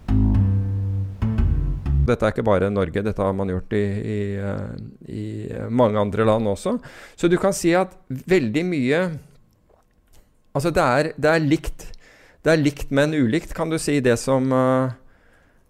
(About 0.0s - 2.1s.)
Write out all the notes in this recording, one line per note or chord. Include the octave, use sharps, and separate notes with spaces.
G#1
G2
A2
F#1 D#2
C#2